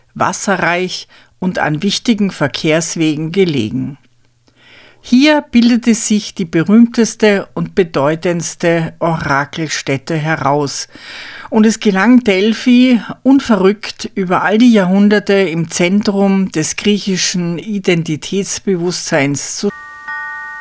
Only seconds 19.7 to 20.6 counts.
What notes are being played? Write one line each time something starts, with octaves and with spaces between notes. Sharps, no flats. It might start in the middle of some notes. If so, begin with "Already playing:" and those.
Already playing: A5 D6 F#6 A#6
A5 D6 F#6 A#6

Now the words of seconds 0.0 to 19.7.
wasserreich und an wichtigen Verkehrswegen gelegen. Hier bildete sich die berühmteste und bedeutendste Orakelstätte heraus, und es gelang Delphi unverrückt über all die Jahrhunderte im Zentrum des griechischen Identitätsbewusstseins zu